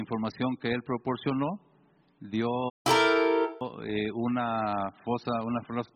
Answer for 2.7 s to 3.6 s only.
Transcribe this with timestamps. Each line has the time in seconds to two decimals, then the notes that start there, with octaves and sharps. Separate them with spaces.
2.86 E4 G4 A4 A#4